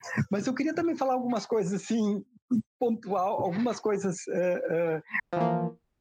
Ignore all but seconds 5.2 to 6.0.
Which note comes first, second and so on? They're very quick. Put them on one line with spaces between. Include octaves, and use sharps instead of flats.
F3 E3 A#3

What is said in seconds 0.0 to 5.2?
Mas eu queria também falar algumas coisas assim pontual, algumas coisas uh, uh,